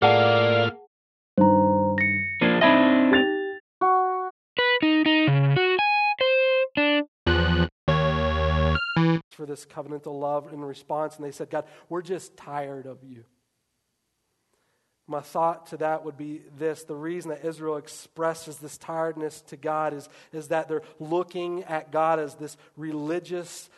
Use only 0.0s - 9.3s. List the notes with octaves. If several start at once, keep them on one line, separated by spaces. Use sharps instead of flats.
A2 A#3 F4 G#4 D5 F5 F#5 A5
G2 D#3 C5 A#5
A#6 C#7
F3 A#3 D4 G#6 C7 D#7
C4 D4 D#4 D#5 E5 B5 G#6 A#6
G4 A6 F7
F#4
B4
D#4
D#4
C#3
F#4
G#5
C5
D4
E2 F3 F#6
D#2 C#5
F6
E3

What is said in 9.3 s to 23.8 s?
for this covenantal love in response. And they said, God, we're just tired of you. My thought to that would be this the reason that Israel expresses this tiredness to God is, is that they're looking at God as this religious